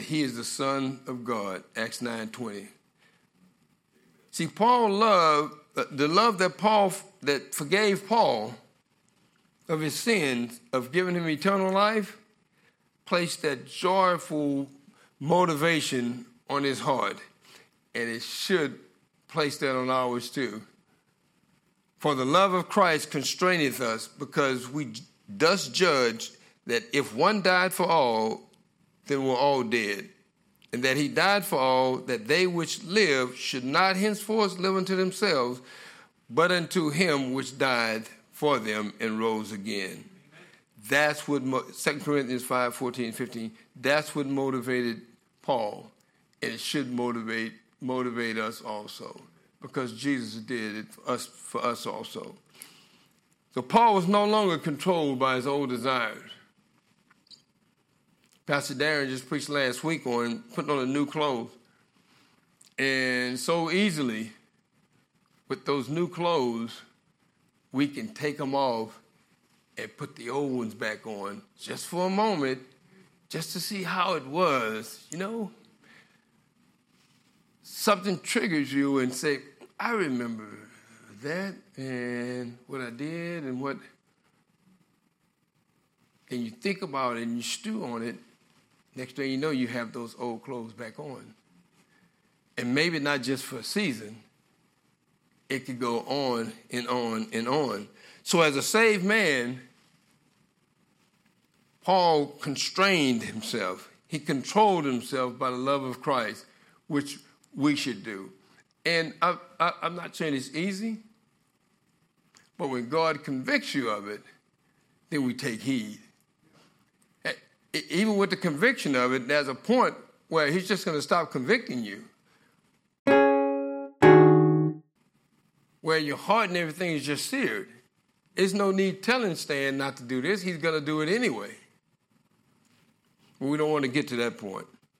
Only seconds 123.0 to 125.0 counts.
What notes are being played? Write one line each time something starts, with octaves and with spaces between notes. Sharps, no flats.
C#4 G#4
D#3 D4 F#4 G#4